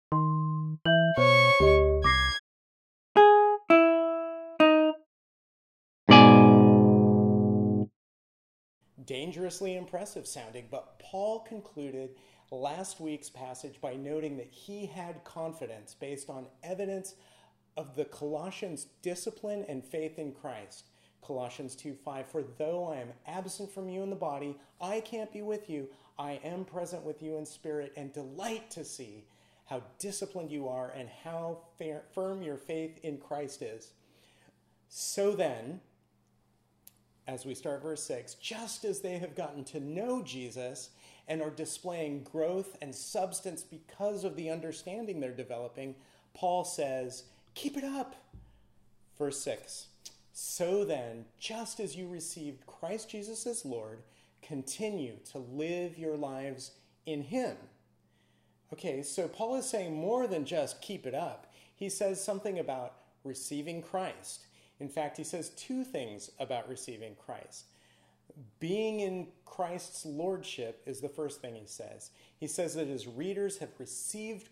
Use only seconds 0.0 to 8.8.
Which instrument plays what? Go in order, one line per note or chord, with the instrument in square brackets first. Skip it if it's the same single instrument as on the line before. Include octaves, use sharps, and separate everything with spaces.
[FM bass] D#3 [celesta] C6
[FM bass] E3 [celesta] E5 G6 F#7
[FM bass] B2 [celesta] C5 [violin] C#5 C#6
[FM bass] D2 [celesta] G4 D#5
[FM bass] C2 [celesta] D6 A#6 C7 [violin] G#6
[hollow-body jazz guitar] G#4
E4
D#4
[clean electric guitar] G#2 B2 D5 G#5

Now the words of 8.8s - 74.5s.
dangerously impressive sounding, but Paul concluded last week's passage by noting that he had confidence based on evidence of the Colossians' discipline and faith in Christ. Colossians 2 5, for though I am absent from you in the body, I can't be with you. I am present with you in spirit and delight to see how disciplined you are and how fair, firm your faith in Christ is. So then, as we start verse 6, just as they have gotten to know Jesus and are displaying growth and substance because of the understanding they're developing, Paul says, Keep it up. Verse 6 so then, just as you received Christ Jesus as Lord, continue to live your lives in Him. Okay, so Paul is saying more than just keep it up. He says something about receiving Christ. In fact, he says two things about receiving Christ. Being in Christ's lordship is the first thing he says. He says that his readers have received